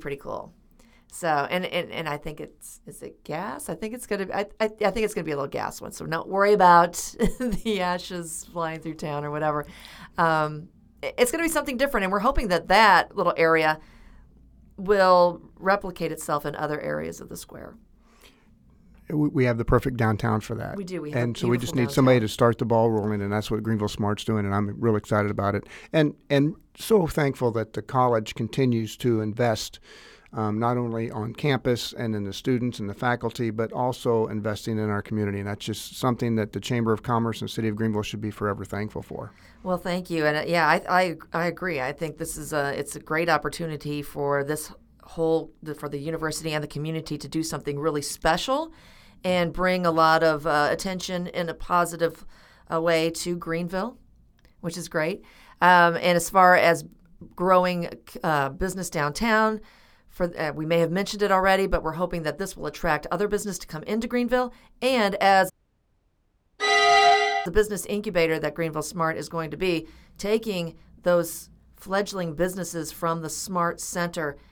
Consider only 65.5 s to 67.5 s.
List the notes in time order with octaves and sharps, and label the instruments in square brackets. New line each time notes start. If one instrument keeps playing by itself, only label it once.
[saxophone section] G#4 [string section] F5 G5 B6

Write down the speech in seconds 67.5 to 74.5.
a business incubator that Greenville Smart is going to be, taking those fledgling businesses from the Smart Center